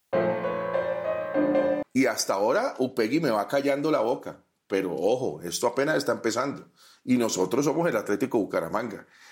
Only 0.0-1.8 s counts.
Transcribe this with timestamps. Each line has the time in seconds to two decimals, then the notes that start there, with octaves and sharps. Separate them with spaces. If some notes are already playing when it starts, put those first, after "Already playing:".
0.13 A#2 F3 A3 C5
0.43 B4 C#5
0.74 C5 D5
1.04 C#5 D#5
1.34 D3 F3 G#3 B3 D4 C5 D5
1.55 C5 D5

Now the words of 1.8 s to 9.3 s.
Y hasta ahora Upegui me va callando la boca. Pero ojo, esto apenas está empezando. Y nosotros somos el Atlético Bucaramanga.